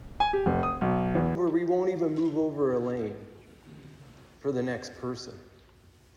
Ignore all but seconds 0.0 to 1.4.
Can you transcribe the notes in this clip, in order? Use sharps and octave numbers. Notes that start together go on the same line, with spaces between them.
G#5
G4
F1
D#6
B1
E2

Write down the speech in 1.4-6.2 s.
where we won't even move over a lane for the next person.